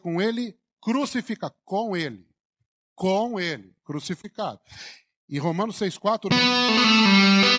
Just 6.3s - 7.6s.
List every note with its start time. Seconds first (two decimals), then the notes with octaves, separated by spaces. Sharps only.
6.32 B3
6.68 A3
6.77 B3
6.84 A3
7.05 G3
7.43 B3